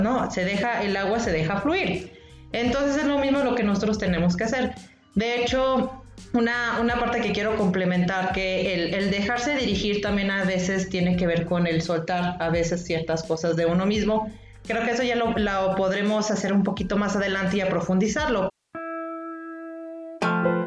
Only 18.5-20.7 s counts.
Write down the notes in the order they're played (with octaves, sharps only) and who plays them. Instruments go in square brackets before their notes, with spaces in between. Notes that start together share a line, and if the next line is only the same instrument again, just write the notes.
[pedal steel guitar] E4
[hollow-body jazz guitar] F3 A3 D#5 [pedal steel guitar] G5 F6
[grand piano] F4 B4 C5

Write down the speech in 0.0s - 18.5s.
No, se deja, el agua se deja fluir. Entonces es lo mismo lo que nosotros tenemos que hacer. De hecho, una, una parte que quiero complementar, que el, el, dejarse dirigir también a veces tiene que ver con el soltar a veces ciertas cosas de uno mismo. Creo que eso ya lo, lo podremos hacer un poquito más adelante y a profundizarlo,